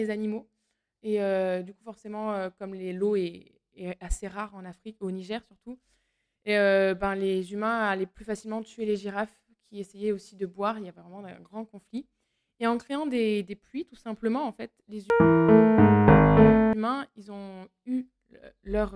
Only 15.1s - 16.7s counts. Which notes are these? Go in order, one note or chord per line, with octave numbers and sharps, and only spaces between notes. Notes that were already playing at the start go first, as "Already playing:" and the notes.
Already playing: A#4
E3
A3
G#2
G#1
A3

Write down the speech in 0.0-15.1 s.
les animaux. Et euh, du coup, forcément, comme l'eau est, assez rare en Afrique, au Niger surtout, ben, les humains allaient plus facilement tuer les girafes qui essayaient aussi de boire. Il y avait vraiment un grand conflit. Et en créant des, des, puits, tout simplement, en fait, les